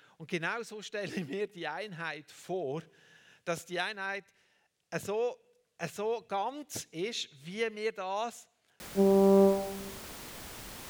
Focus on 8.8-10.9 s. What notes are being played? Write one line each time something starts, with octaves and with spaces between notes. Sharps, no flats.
G3